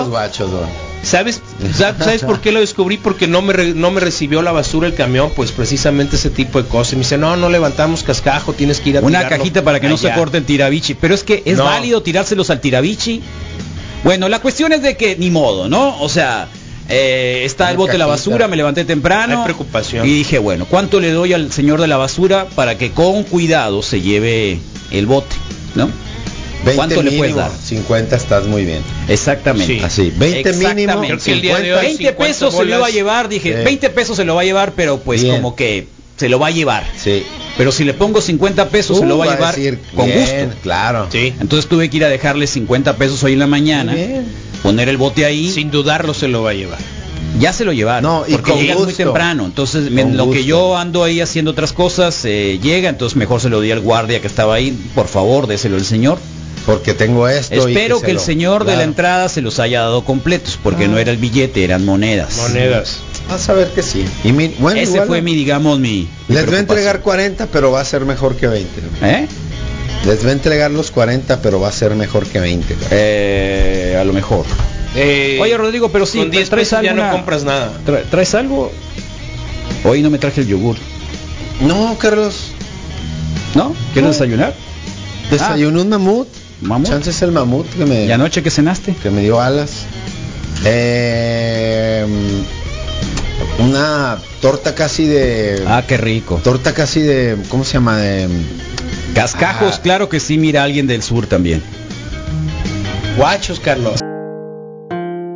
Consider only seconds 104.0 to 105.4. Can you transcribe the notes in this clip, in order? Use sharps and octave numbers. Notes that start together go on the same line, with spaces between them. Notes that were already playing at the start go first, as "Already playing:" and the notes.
Already playing: D#3 G#3
F3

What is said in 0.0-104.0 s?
muchos guachos, don. ¿Sabes, sa- ¿Sabes por qué lo descubrí? Porque no me, re- no me recibió la basura el camión, pues precisamente ese tipo de cosas. Y me dice, no, no levantamos cascajo, tienes que ir a Una cajita para que no se allá". corte el tirabichi. Pero es que es No. válido tirárselos al tirabichi. Bueno, la cuestión es de que ni modo, ¿no? O sea, eh, está el bote de la basura, me levanté temprano. Hay preocupación. Y dije, bueno, ¿cuánto le doy al señor de la basura para que con cuidado se lleve el bote, ¿no? 20 ¿Cuánto le puedes mínimo, dar? 50 estás muy bien. Exactamente. Sí. Así, 20 Exactamente. mínimo, Creo que el día de 50. hoy- 20 50 pesos se lo iba a llevar, dije, Sí. 20 pesos se lo va a llevar, pero pues Bien. como que se lo va a llevar. Sí. Pero si le pongo 50 pesos se Uh, lo va a va a llevar decir, con bien, gusto. claro. Sí. Entonces tuve que ir a dejarle 50 pesos hoy en la mañana, bien. poner el bote ahí, Sin dudarlo se lo va a llevar. ya se lo llevaron, No, y porque con llegan muy temprano. Entonces, lo que yo ando ahí haciendo otras cosas, eh, llega, entonces mejor se lo di al guardia que estaba ahí, por favor, déselo al señor. Porque tengo esto. y Espero que, se el lo- señor de la entrada se los haya dado completos, porque Ah. no era el billete, eran monedas. Monedas. Vas a ver que sí. Y mi- bueno, Ese igual, fue mi, digamos, mi... mi Les voy a entregar 40, pero va a ser mejor que 20. ¿Eh? Les voy a entregar los 40, pero va a ser mejor que 20. Eh, a lo mejor. Eh, Oye, Rodrigo, pero sí, con 10 traes pesos ya no compras nada. Tra- ¿Traes algo? Hoy no me traje el yogur. No, Carlos. ¿No? ¿Quieres No. desayunar? Desayuné un mamut. ¿Mamut? Chance es el mamut que me, ¿Y anoche qué cenaste? que me dio alas. Eh, una torta casi de... Ah, qué rico. Torta casi de... ¿Cómo se llama? De, Cascajos, Ah. claro que sí, mira alguien del sur también. Guachos, Carlos.